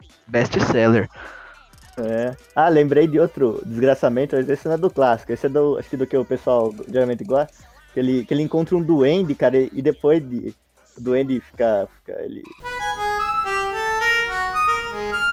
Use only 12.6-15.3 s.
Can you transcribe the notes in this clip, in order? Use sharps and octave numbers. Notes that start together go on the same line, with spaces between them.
B4
G#5
G#4
E6
G4
A4
A#4
F#4
D#6
A#4
G#3
F6